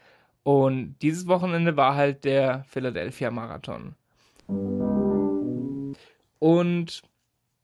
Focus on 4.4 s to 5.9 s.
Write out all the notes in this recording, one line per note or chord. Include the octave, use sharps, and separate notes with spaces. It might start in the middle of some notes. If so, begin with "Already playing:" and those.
G2
B3
C#2
G3
D4
D4
B2
C#3
C#3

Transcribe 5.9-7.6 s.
Und